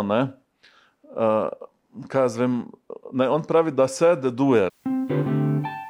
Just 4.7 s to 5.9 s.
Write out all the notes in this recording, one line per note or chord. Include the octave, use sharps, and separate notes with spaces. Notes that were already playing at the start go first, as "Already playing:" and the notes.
C4
D3 C4 F4 G4 B4 C#5
D3 A3 C4 G4
G5 A5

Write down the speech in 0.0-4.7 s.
Ne? Uh, kaj zvem, ne, on pravi, da se deduje.